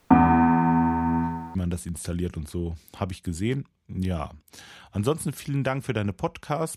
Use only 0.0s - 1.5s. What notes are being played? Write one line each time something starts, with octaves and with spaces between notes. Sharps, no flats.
E2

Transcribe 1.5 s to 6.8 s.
man das installiert und so. Habe ich gesehen. Ja. Ansonsten vielen Dank für deine Podcasts.